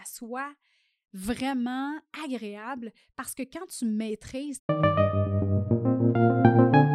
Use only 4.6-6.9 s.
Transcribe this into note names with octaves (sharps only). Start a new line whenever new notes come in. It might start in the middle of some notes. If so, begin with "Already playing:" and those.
D#3 D5
G2 D5
G2 D#5
G2
G2
G2
A#2
A#2
C4
A#2
A#2 F5
C4
A#2 G5
C4
D3 G#5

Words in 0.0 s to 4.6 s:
soit vraiment agréable parce que quand tu maîtrises